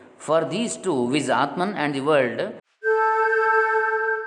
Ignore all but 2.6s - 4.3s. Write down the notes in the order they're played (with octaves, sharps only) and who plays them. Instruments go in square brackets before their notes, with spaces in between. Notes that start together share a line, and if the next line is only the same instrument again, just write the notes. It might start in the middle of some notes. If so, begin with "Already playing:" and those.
[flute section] A4 G6